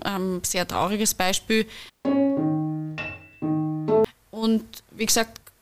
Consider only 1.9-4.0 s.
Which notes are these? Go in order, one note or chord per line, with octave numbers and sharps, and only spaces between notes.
C#4
D#3
E7
D#3
A3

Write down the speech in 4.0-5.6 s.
Und wie gesagt,